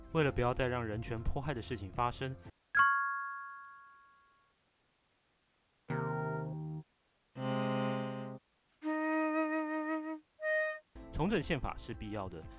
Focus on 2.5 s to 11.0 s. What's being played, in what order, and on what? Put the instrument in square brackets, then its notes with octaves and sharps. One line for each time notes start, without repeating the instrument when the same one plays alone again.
[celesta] C#6 F6 G#6
[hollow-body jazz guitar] D#2 [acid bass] C3 [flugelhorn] A#4
[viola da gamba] C3 G#3
[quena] D#4
[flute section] D#5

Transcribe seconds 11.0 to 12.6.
重整宪法是必要的。